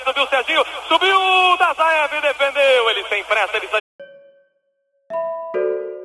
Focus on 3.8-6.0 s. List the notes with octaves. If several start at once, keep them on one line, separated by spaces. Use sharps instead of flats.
C#5
E5 B5
F#4 A4 A#4 C5 D5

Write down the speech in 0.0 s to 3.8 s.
subiu o Serginho, subiu da Zaev, defendeu. Ele sem pressa, ele está